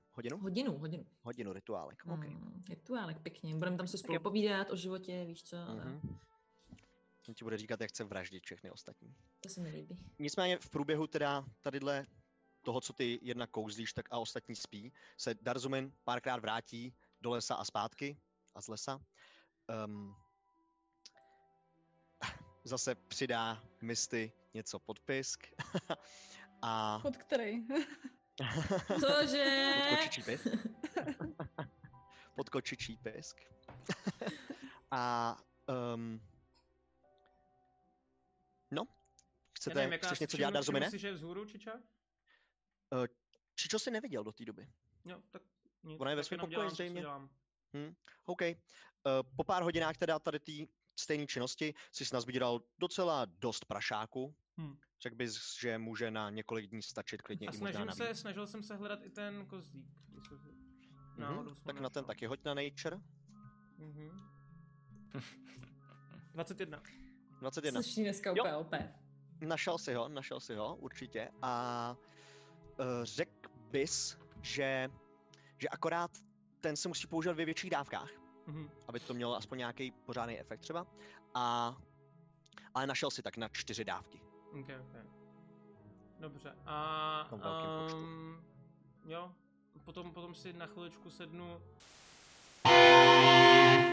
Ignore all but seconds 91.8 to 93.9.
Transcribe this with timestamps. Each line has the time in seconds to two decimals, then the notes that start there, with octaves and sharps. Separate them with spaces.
92.66 C3 F4 B4
93.20 F4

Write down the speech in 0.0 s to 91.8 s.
Hodinu? Hodinu, hodinu. Hodinu rituálek. OK. Hmm, rituálek, pěkně. Budeme tam se spolu jo. povídat o životě, víš co? Mm-hmm. Mhm. On ti bude říkat, jak chce vraždit všechny ostatní. To se mi líbí. Nicméně v průběhu teda tadyhle toho, co ty jedna kouzlíš, tak a ostatní spí, se Darzumin párkrát vrátí do lesa a zpátky a z lesa. Um, zase přidá Misty něco pod pisk a Pod který? Cože? pod kočičí pisk. pod kočičí pisk. a um, no, chcete, Já nevím, chceš něco dělat, Darzumine? si, že je vzhůru, Čiča? Čičo si neviděl do té doby. Jo, tak nic. Ona je ve svém pokoji zřejmě. dělám. Hm, OK. Uh, po pár hodinách teda tady té stejné činnosti jsi nazbíral docela dost prašáku. Hm. Řekl bys, že může na několik dní stačit klidně A i možná snažím se, snažil jsem se hledat i ten kozdík. si Mhm, jsem Tak na ten taky hoď na Nature. Mhm. 21. 21. Slyší dneska úplně OP. Našel si ho, našel si ho, určitě. A uh, řekl bys, že, že akorát ten se musí používat ve větších dávkách, Mhm. aby to mělo aspoň nějaký pořádný efekt třeba. A, ale našel si tak na čtyři dávky. Okay, okay. Dobře. A um, jo, potom, potom si na chviličku sednu